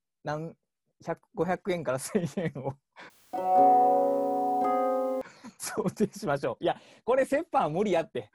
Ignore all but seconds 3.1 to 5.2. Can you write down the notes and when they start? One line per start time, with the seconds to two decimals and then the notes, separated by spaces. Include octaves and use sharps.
3.33 F#3 E5 F#5
3.55 C#3 B3
4.61 C4 G#4